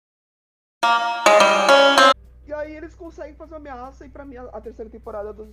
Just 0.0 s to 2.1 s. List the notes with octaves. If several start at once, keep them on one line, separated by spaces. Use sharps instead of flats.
A#3
G#3
G3
C#4
C4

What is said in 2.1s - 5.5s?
E aí eles conseguem fazer uma ameaça e pra mim a, a terceira temporada dos